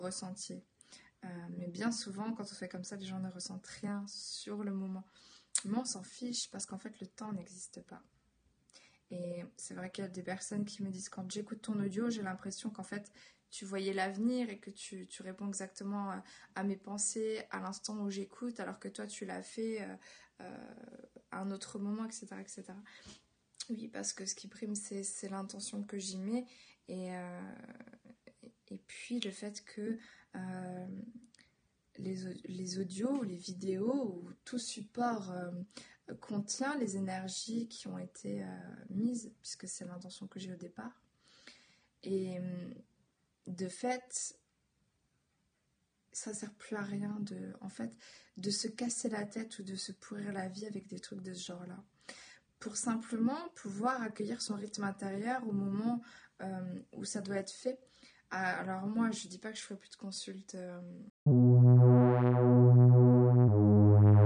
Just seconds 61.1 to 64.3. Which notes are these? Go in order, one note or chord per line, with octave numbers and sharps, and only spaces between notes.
D3
B2
G#2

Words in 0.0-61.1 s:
ressentiez. Mais bien souvent, quand on fait comme ça, les gens ne ressentent rien sur le moment. Mais on s'en fiche parce qu'en fait, le temps n'existe pas. Et c'est vrai qu'il y a des personnes qui me disent quand j'écoute ton audio, j'ai l'impression qu'en fait, tu voyais l'avenir et que tu, réponds exactement à, mes pensées à l'instant où j'écoute, alors que toi tu l'as fait euh, euh, à un autre moment, etc., etc. Oui, parce que ce qui prime, c'est l'intention que j'y mets et, euh, et puis le fait que les, les, audios les vidéos ou tout support contient les énergies qui ont été mises, puisque c'est l'intention que j'ai au départ. Et de fait, ça sert plus à rien de, en fait, de se casser la tête ou de se pourrir la vie avec des trucs de ce genre-là. Pour simplement pouvoir accueillir son rythme intérieur au moment euh, où ça doit être fait. Alors moi, je dis pas que je ferai plus de consultes euh,